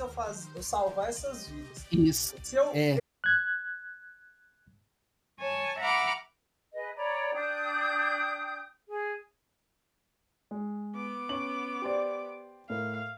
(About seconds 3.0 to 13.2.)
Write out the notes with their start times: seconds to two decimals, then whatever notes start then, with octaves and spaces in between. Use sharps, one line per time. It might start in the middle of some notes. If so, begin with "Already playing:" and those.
3.24 F#6 G#6
5.39 C#5 G#5 A5
5.79 E5 F#5 A#5 B5 D6 F6
6.73 G#4 B4 D#5
6.96 C#5 D5 A#5 B5
7.34 D4 G5 D#6 G6
8.89 G#4
10.51 G#3
10.95 B3 D6
11.29 C#4 C#6 F#7
11.82 G4 C5 D5
12.70 A2 A#4 F5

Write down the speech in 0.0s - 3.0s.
eu, faz, eu salvar essas vidas. Isso. Se eu É.